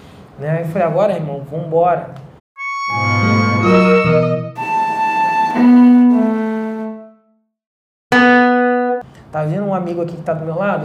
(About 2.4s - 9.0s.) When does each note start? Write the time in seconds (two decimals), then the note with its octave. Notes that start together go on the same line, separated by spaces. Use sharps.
2.59 C#6
2.90 G#2 B2 F3 G#5
3.23 G3 A3
3.63 F#3 F4 A#4 D#5 E6
4.04 B2 E3 D#5
4.58 A5
5.53 B3
6.12 A3
8.12 B3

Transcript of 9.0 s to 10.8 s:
Tá vendo um amigo aqui que está do meu lado?